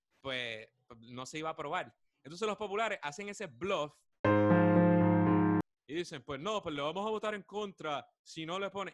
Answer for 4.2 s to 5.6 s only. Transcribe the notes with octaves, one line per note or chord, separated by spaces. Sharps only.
G#2 C5
F3
F3
G#2
G#2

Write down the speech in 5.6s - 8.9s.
y dicen, pues no, pues le vamos a votar en contra si no le ponen.